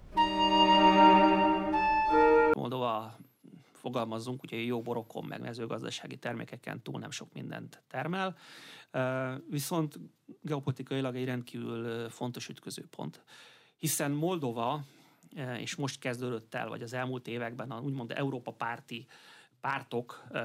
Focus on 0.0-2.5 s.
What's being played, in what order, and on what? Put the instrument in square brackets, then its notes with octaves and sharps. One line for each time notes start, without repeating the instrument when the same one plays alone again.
[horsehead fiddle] G3 D#4 [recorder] A#5
[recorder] A5
[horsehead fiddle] D#4 A#4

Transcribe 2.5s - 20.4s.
Moldova, fogalmazzunk, ugye jó borokon, meg mezőgazdasági termékeken túl nem sok mindent termel, viszont geopolitikailag egy rendkívül fontos ütközőpont. Hiszen Moldova, és most kezdődött el, vagy az elmúlt években a úgymond Európa párti pártok,